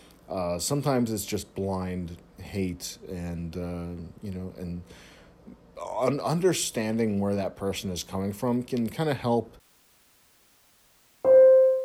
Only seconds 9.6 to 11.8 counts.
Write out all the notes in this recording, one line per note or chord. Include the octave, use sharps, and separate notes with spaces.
C5